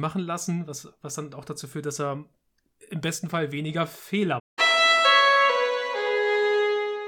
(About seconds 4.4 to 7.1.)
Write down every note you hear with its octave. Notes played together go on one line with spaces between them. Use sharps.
E5
C#5
B4
G#4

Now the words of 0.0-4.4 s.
machen lassen, was, was dann auch dazu führt, dass er im besten Fall weniger Fehler